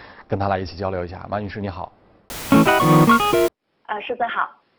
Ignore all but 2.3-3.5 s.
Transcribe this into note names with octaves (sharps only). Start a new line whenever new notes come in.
E3 A3 C#4
E4 G4 D#5 F#5 B5
D#3 F3 B3 D5 C#6
A#3 C#6 F6
G#4
F4 A#4 E5